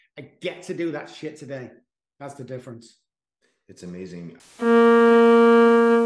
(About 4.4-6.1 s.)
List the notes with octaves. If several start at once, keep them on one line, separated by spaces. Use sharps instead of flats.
A#3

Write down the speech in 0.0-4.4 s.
I get to do that shit today. That's the difference. It's amazing.